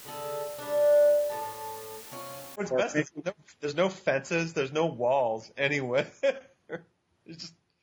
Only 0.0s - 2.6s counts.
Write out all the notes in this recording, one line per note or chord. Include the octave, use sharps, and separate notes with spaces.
D3 G#4 A4
G3 D4
A2 B3 A5
C4 C#4 F4